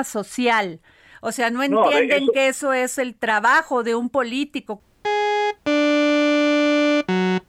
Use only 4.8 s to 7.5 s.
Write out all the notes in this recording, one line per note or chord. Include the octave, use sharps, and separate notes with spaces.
G#4
D4
F#3